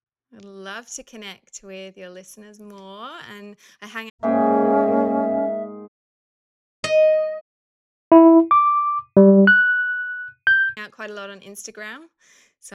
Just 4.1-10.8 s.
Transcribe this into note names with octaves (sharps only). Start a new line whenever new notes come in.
G#2 A#3 C#4 G#4 E5 G5
D#5
E4
D6
G3
F#6
G6